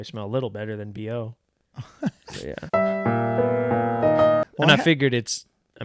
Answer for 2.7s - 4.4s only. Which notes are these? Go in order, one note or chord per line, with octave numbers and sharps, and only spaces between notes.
G3 E5
A#2
B3
A#2
D#3 D#5
D#5